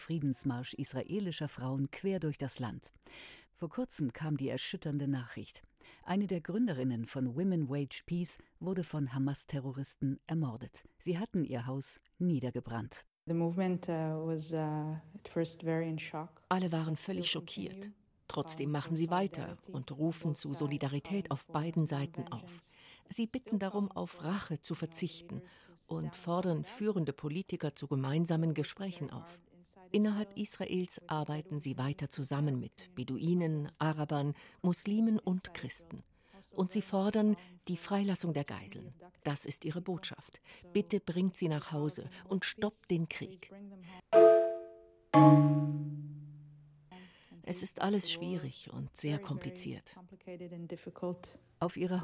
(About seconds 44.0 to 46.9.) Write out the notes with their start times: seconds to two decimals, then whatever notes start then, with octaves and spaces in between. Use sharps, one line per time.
44.13 F4 A4 E5
45.14 D3 D4 D#4 D#5 G#5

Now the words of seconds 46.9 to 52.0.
Es ist alles schwierig und sehr kompliziert. Auf ihrer